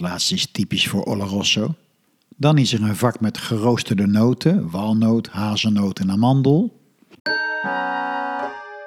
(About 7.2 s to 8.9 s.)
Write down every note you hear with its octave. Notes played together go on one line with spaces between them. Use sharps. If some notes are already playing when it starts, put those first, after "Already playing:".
D#4 A4 A#5 G6
F#3 B3 C#4
G#4 D5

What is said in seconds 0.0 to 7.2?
laatste is typisch voor Oloroso. Dan is er een vak met geroosterde noten, walnoot, hazelnoot en amandel.